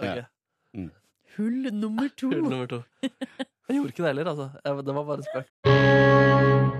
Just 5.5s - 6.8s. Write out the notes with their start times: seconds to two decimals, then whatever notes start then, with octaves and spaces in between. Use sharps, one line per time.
5.66 C2 C#4 G#4